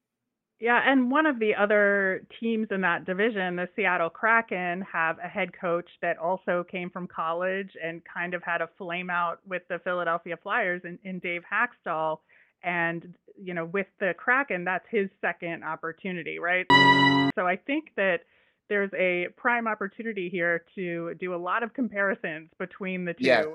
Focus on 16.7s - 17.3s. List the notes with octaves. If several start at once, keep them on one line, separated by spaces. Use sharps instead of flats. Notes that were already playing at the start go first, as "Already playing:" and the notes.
Already playing: F#2 C#3 F#3 B5